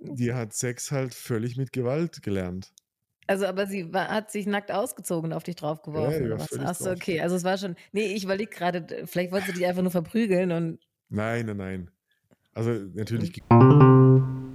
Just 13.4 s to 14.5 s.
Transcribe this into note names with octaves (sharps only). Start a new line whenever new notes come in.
A#2
C3
D3
C3